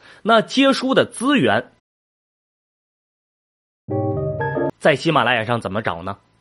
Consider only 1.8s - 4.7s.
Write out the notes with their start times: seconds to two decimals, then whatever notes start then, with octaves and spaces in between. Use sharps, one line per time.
3.88 G#2 B2 D#4 G4 C#5
4.13 D#2 D3 D#5
4.39 C#3 A#4 A5 G#6
4.55 C#4 F4 A4 A#4 D5 D#5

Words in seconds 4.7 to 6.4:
在喜马拉雅上怎么找呢？